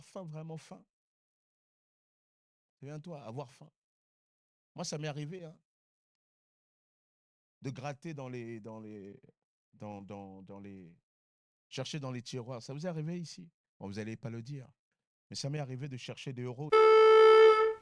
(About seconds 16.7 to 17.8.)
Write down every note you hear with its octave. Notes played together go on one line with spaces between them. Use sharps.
A4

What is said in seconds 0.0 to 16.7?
faim, vraiment faim? Souviens-toi, avoir faim. Moi, ça m'est arrivé hein, de gratter dans les, dans les, dans, dans, les, chercher dans les tiroirs. Ça vous est arrivé ici? Vous n'allez pas le dire. Mais ça m'est arrivé de chercher des euros